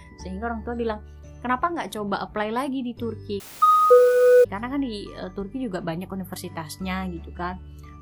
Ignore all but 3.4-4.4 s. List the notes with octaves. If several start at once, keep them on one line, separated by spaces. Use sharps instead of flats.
D#6
B4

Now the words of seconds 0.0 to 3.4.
sehingga orang tua bilang, kenapa nggak coba apply lagi di Turki?